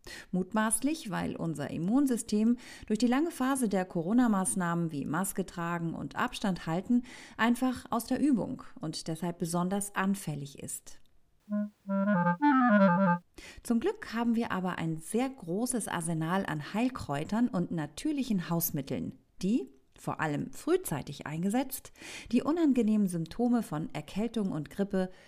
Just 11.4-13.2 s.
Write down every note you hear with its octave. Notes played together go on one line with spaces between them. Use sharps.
G#3
G3
G#3
F3
F3
D4
C4
B3
G#3
G3
F3
G3
F3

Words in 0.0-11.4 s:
Mutmaßlich, weil unser Immunsystem durch die lange Phase der Corona-Maßnahmen wie Maske tragen und Abstand halten einfach aus der Übung und deshalb besonders anfällig ist.